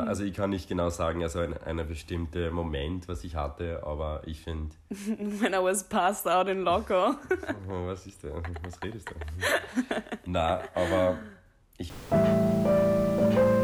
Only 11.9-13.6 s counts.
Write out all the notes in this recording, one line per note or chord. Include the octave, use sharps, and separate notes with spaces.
A2 E3 G3 E5
D5
A2 G3 D5
C5